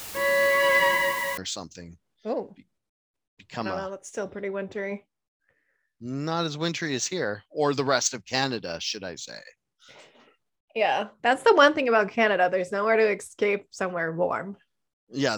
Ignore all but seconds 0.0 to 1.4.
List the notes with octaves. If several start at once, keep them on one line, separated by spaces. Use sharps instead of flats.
C#5 B5